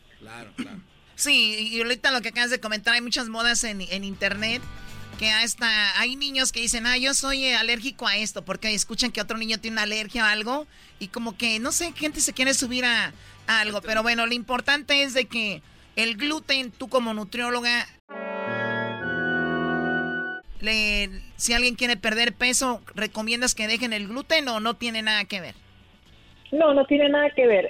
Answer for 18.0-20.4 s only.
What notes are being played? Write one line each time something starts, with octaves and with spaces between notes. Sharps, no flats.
G3 A3 C#4
A#2 G#6
E2 F3 F#4 F#6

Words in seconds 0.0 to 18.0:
Claro, claro. Sí, y ahorita lo que acabas de comentar, hay muchas modas en, en internet que hasta hay niños que dicen, ah, yo soy eh, alérgico a esto, porque escuchan que otro niño tiene una alergia a algo y como que, no sé, gente se quiere subir a, algo, pero bueno, lo importante es de que el gluten, tú como nutrióloga,